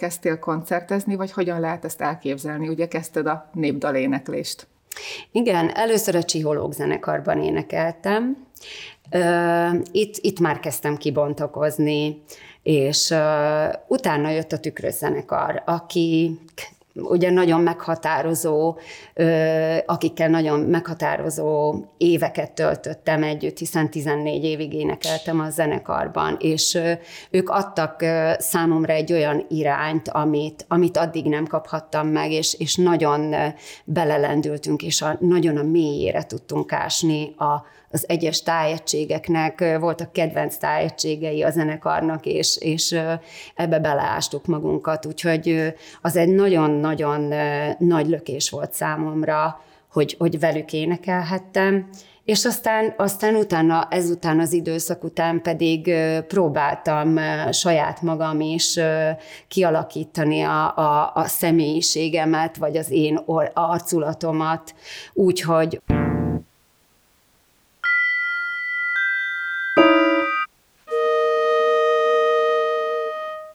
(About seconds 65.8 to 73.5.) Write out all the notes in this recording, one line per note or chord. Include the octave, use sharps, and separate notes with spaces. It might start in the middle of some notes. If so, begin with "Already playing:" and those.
E2 A#2 D3
F6 B6
G6
D#4 E4 C#5 D#6 D7 F7
A#4 D#5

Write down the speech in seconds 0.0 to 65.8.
kezdtél koncertezni, vagy hogyan lehet ezt elképzelni? Ugye kezdted a népdaléneklést. Igen, először a Csihológ zenekarban énekeltem. Itt, itt már kezdtem kibontakozni, és utána jött a tükrözzenekar, aki ugye nagyon meghatározó, akikkel nagyon meghatározó éveket töltöttem együtt, hiszen 14 évig énekeltem a zenekarban, és ők adtak számomra egy olyan irányt, amit, amit addig nem kaphattam meg, és, és nagyon belelendültünk, és a, nagyon a mélyére tudtunk ásni a, az egyes tájegységeknek, voltak kedvenc tájegységei a zenekarnak, és, és ebbe beleástuk magunkat, úgyhogy az egy nagyon nagyon-nagyon nagy lökés volt számomra, hogy, hogy velük énekelhettem, és aztán, aztán utána, ezután az időszak után pedig próbáltam saját magam is kialakítani a, a, a személyiségemet, vagy az én arculatomat úgy, hogy,